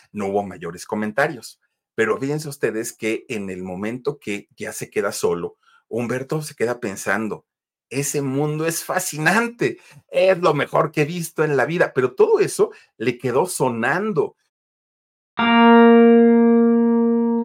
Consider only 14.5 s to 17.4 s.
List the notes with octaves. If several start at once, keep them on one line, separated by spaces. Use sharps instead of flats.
A#3 A#4